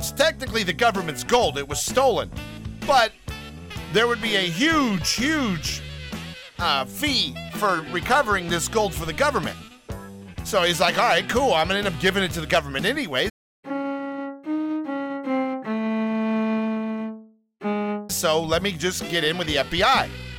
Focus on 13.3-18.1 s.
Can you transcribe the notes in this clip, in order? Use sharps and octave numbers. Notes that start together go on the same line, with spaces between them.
C#4
D#4
C#4
C4
A3
G#3